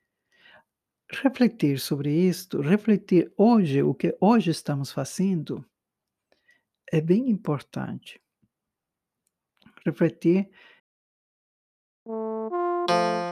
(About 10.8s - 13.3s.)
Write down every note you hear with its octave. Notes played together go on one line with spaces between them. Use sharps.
A3
F4
F3 A3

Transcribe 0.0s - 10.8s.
Refletir sobre isto, refletir hoje, o que hoje estamos fazendo, é bem importante. Refletir